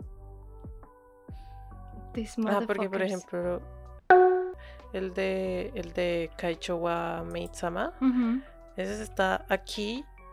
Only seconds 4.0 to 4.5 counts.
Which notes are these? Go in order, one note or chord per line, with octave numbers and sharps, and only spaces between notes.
F#4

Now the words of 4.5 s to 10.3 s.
el de el de Kaicho wa Maid-sama, ese está aquí